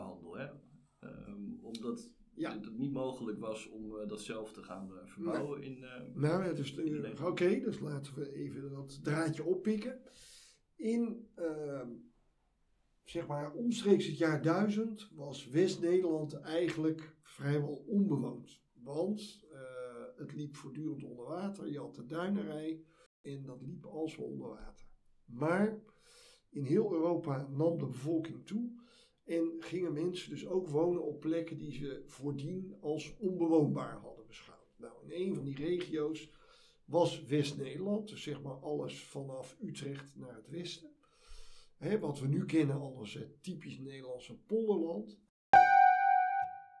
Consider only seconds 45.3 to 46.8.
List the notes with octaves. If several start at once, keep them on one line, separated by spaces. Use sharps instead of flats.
F#5 G5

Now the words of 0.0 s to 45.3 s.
handel. Hè? Um, omdat ja. het niet mogelijk was om uh, dat zelf te gaan uh, verbouwen in. Uh, nou ja, dus, oké, okay, dus laten we even dat draadje oppikken. In ehm, zeg maar omstreeks het jaar 1000 was West-Nederland eigenlijk vrijwel onbewoond. Want het liep voortdurend onder water. Je had de duinerij en dat liep als onder water. Maar in heel Europa nam de bevolking toe en gingen mensen dus ook wonen op plekken die ze voordien als onbewoonbaar hadden beschouwd. Nou, in een van die regio's was West-Nederland, dus zeg maar alles vanaf Utrecht naar het westen. wat we nu kennen als het typisch Nederlandse polderland.